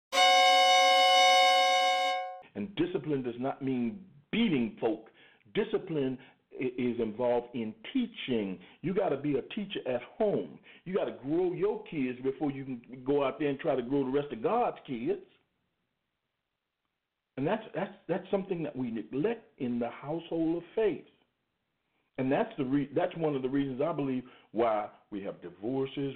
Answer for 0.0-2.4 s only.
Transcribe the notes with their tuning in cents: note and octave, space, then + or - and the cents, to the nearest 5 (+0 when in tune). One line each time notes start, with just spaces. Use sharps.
C5 +45 F#5 +0